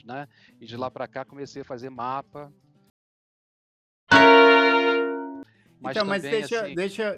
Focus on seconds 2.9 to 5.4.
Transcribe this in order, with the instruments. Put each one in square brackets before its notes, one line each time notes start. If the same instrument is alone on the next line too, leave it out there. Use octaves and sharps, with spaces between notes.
[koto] C#4 E4 C#5 [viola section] F4 A#4 [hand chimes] A#5 F6 [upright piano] F#6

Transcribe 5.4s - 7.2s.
Mas então, mas deixa, assim... deixa,